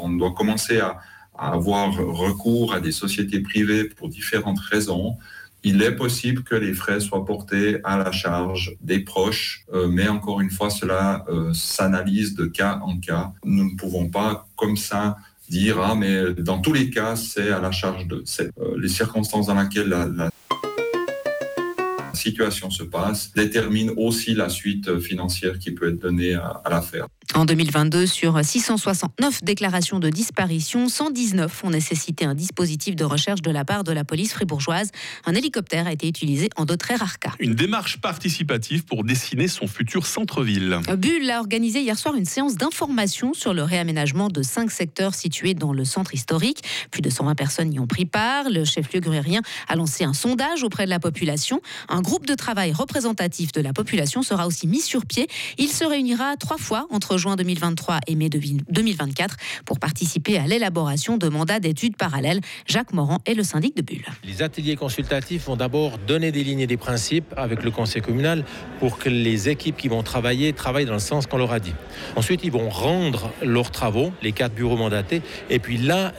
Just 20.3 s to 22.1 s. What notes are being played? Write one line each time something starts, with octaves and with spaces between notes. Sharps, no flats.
C6
G#4
A#4
F4
C#5
D5
C#5
F4
F#4
C#2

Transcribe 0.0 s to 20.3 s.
on doit commencer à, à avoir recours à des sociétés privées pour différentes raisons, il est possible que les frais soient portés à la charge des proches, euh, mais encore une fois, cela euh, s'analyse de cas en cas. Nous ne pouvons pas, comme ça, dire ah mais dans tous les cas c'est à la charge de euh, les circonstances dans lesquelles la,